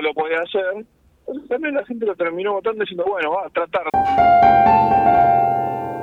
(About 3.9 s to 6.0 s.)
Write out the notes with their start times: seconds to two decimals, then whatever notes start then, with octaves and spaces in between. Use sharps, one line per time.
3.94 G5
4.18 F5
4.43 G5
4.66 A5
4.91 G5
5.06 F5
5.14 G5